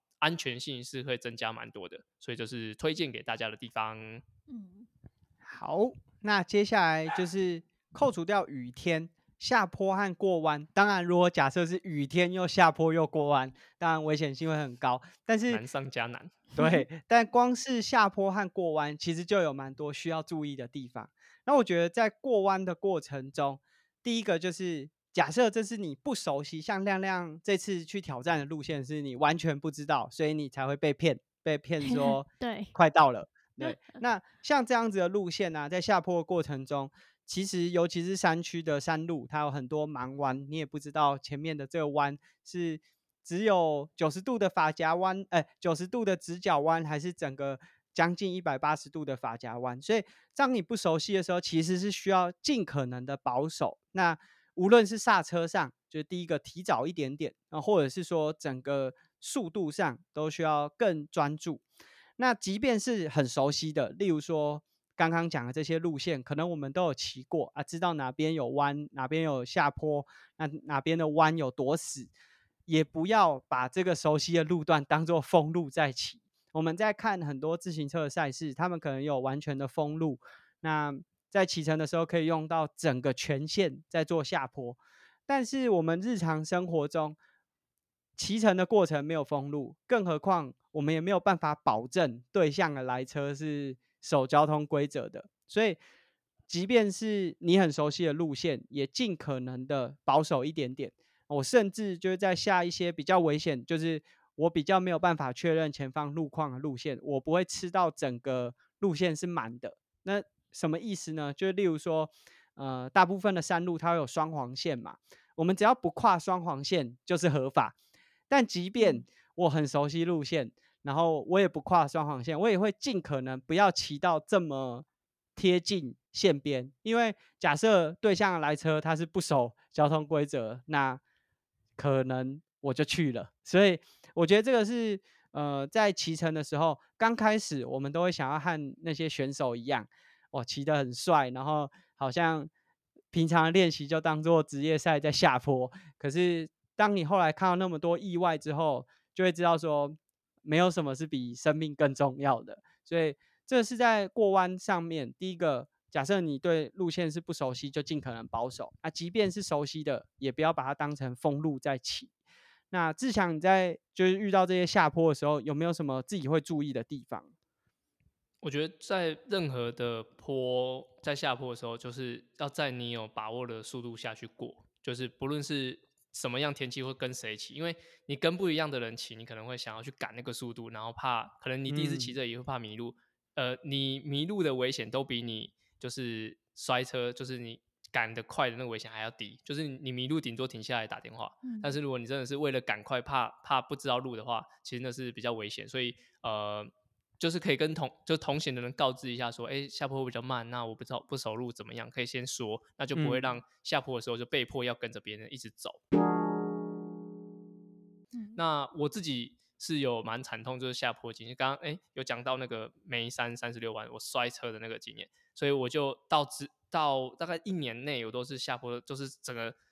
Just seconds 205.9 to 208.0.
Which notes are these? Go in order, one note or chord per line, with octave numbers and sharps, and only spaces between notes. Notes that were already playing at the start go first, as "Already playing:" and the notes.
F3 G#3 D4 F#4 G#4 A#4